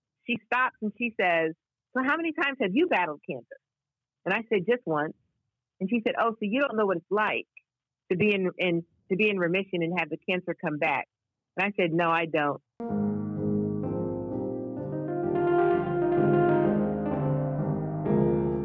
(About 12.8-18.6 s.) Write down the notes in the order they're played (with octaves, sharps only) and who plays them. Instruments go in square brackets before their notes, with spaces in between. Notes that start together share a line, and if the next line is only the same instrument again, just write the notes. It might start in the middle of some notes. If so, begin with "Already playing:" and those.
Already playing: [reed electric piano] A#3
[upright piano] G#2 D#3 G#3
G#1 G#2 D#3 G#3
[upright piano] A#1 G#2 F3 A#3 D4 [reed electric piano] C4
[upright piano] A#2 G3 C4 D#4 G4
[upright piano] G2 D3 G3 C4 [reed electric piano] D4
[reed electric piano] D#4
F4
[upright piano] G1 G2 D#3 A#3 D4 [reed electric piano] G4
[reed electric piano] F4
F4
G4
[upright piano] G1 G2 F3 [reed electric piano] F4
[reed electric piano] F4
D#4
F4
[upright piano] G#1 G2 D3 G#3 C4 [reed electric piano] G4
[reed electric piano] F4
D#4
[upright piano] D#2 D#3 G#3 C4 [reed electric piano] D4
[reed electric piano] D4
[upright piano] G1 G2 D3 [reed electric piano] C4
[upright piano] G#1 G2 D#3
[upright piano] D2 C3 F3 A#3 [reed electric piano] G#3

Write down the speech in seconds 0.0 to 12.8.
she stops and she says, So how many times have you battled cancer? And I said, Just once. And she said, Oh, so you don't know what it's like to be in, in to be in remission and have the cancer come back. And I said, No, I don't.